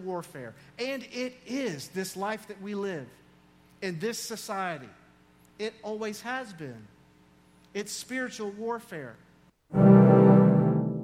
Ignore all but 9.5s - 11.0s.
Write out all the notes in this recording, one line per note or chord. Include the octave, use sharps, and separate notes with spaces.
C3 D#3 E3 G3 A3